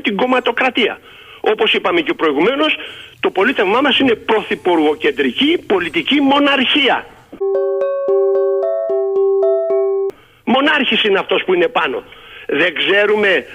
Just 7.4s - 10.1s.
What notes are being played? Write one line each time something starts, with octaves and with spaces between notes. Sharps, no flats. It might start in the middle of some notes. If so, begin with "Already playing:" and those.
Already playing: G4
C#5
C#5
G4
C#5
E5
G4
G4
E5
G4